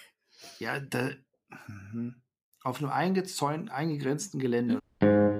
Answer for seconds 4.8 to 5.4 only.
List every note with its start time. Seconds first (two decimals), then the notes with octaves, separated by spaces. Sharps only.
5.02 G#2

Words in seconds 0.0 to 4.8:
ja, da, mhm. auf einem eingezäun, eingegrenzten Gelände Mhm.